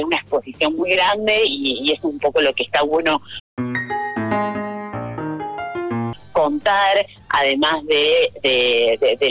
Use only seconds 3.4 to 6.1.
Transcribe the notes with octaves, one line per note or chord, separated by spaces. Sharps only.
B2
A#6
G#4
A2
G#3
G#3
A#1
D#3
G#4
F5
F4
A#2